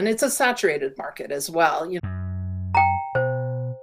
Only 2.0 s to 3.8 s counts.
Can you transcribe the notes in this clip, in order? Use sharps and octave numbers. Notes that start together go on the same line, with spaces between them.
F#2
G5 A#5
B2 C5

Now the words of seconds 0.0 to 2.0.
and it's a saturated market as well. You